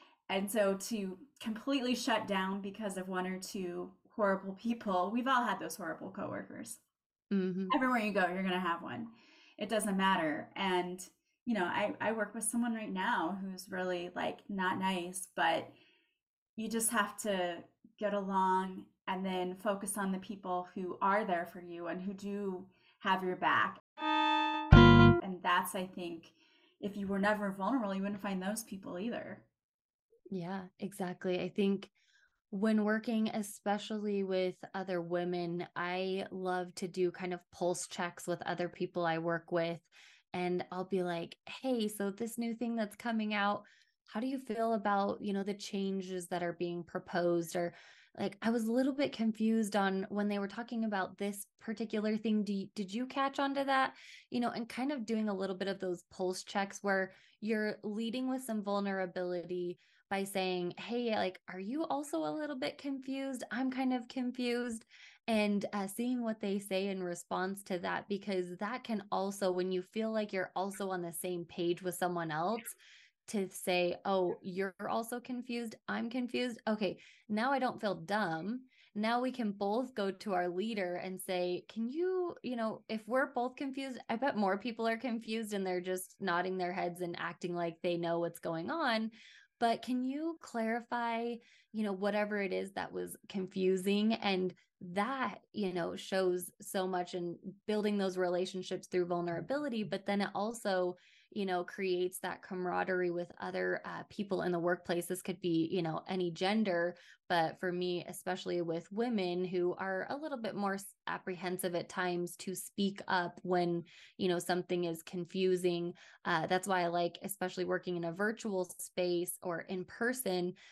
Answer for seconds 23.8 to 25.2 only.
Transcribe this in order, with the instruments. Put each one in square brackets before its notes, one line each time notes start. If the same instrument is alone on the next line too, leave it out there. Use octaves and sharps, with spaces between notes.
[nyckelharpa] D#4 A5
[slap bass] G1 A#3 [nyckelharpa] F4 B5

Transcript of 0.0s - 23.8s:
And so to completely shut down because of one or two horrible people, we've all had those horrible coworkers. Mm-hmm. Everywhere you go, you're going to have one. It doesn't matter. And, you know, I, I work with someone right now who's really like not nice, but you just have to get along and then focus on the people who are there for you and who do have your back.